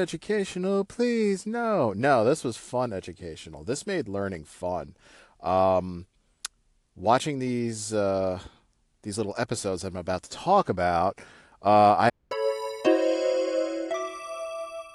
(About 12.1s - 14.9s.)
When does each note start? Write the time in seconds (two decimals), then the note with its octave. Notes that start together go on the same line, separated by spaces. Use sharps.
12.31 A4 C#5 B5
12.85 E4 F#4 C5 C#5 D#5
13.91 E5 D6